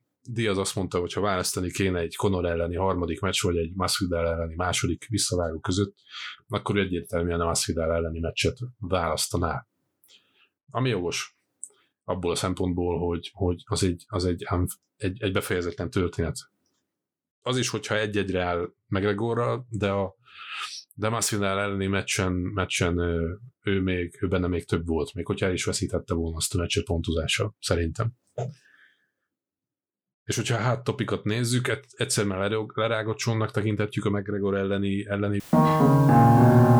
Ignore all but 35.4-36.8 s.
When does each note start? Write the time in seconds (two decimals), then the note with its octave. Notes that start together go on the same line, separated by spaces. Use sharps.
35.53 D#3
35.80 C#3
36.09 A#2
36.37 B2